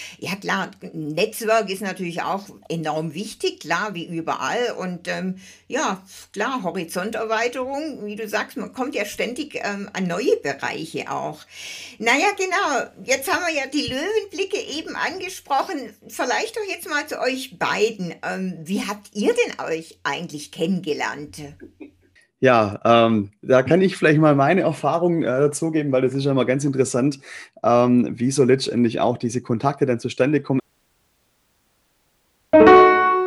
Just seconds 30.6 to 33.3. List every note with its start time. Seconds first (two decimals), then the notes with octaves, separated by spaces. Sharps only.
32.53 D#4
32.60 A3
32.67 F#4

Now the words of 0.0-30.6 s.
ja klar, Netzwerk ist natürlich auch enorm wichtig, klar, wie überall. Und ähm, ja, klar, Horizonterweiterung, wie du sagst, man kommt ja ständig ähm, an neue Bereiche auch. Naja, genau, jetzt haben wir ja die Löwenblicke eben angesprochen. Vielleicht doch jetzt mal zu euch beiden. Ähm, wie habt ihr denn euch eigentlich kennengelernt? Ja, ähm, da kann ich vielleicht mal meine Erfahrung äh, dazugeben, weil das ist ja immer ganz interessant, ähm, wie so letztendlich auch diese Kontakte dann zustande kommen.